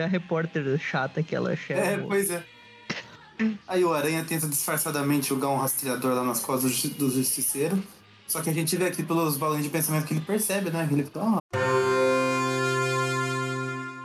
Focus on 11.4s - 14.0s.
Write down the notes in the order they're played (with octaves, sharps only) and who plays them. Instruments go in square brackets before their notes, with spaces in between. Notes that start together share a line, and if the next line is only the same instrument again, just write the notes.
[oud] C3 [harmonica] F4